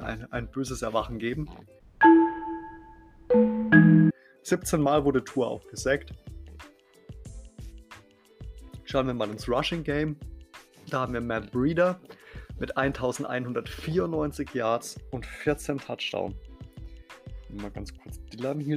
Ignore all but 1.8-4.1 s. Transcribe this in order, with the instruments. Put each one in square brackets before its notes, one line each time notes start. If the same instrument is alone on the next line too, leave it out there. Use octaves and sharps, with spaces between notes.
[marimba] E4 A5 G#6
A3 B4
E3 G#3 D#4 G#6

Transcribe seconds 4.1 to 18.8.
17 Mal wurde Tour auch gesackt. Schauen wir mal ins Rushing Game. Da haben wir Matt Breeder, mit 1194 Yards und 14 Touchdown. Mal ganz kurz Dylan hier